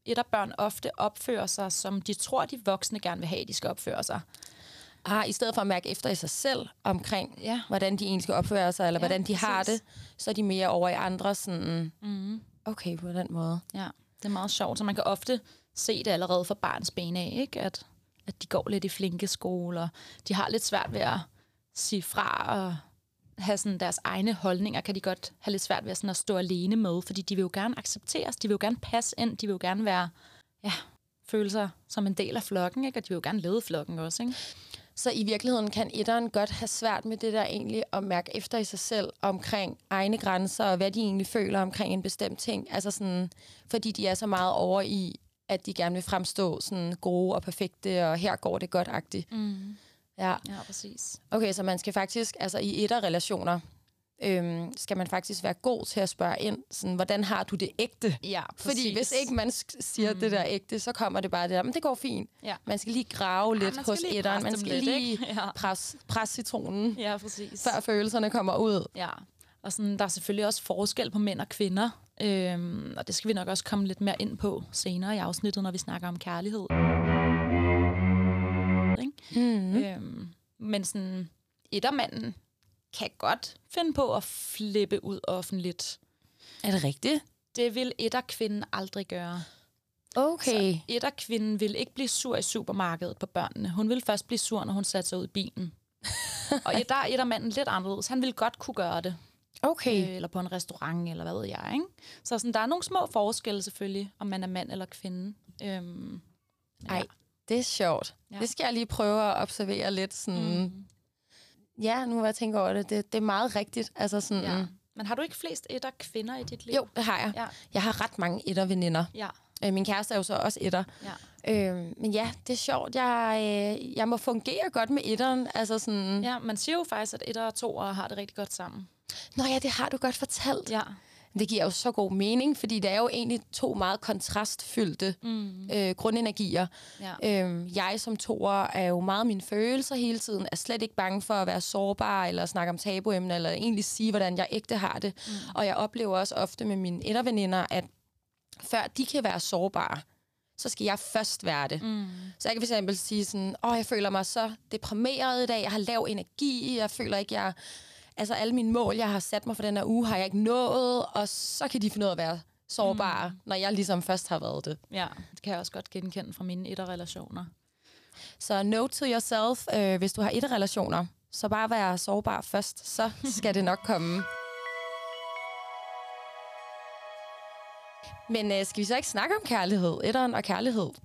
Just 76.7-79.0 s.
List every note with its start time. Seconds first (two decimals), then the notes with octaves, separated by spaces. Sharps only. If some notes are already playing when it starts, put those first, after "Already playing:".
Already playing: E2
77.01 E2
77.47 F2
77.93 F#2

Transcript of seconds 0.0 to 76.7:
børn ofte opfører sig, som de tror, de voksne gerne vil have, de skal opføre sig. Ah, I stedet for at mærke efter i sig selv omkring, ja. hvordan de egentlig skal opføre sig, eller ja, hvordan de præcis. har det, så er de mere over i andre sådan, mm. okay, på den måde. Ja, det er meget sjovt, så man kan ofte se det allerede fra barns ben af, ikke? At, at de går lidt i flinke skoler. De har lidt svært ved at sige fra og have sådan deres egne holdninger, kan de godt have lidt svært ved sådan at stå alene med, fordi de vil jo gerne accepteres, de vil jo gerne passe ind, de vil jo gerne være, ja, føle sig som en del af flokken, ikke? og de vil jo gerne lede flokken også. Ikke? Så i virkeligheden kan etteren godt have svært med det der egentlig at mærke efter i sig selv omkring egne grænser, og hvad de egentlig føler omkring en bestemt ting. Altså sådan, fordi de er så meget over i, at de gerne vil fremstå sådan gode og perfekte, og her går det godt-agtigt. Mm. Ja. ja, præcis. Okay, så man skal faktisk, altså i etterrelationer, øhm, skal man faktisk være god til at spørge ind, sådan, hvordan har du det ægte? Ja, præcis. Fordi hvis ikke man siger mm. det der ægte, så kommer det bare det der, men det går fint. Ja. Man skal lige grave lidt ja, hos etteren, man skal lidt, lige ja. presse, presse citronen, ja, præcis. før følelserne kommer ud. Ja, og sådan, der er selvfølgelig også forskel på mænd og kvinder, øhm, og det skal vi nok også komme lidt mere ind på senere i afsnittet, når vi snakker om kærlighed.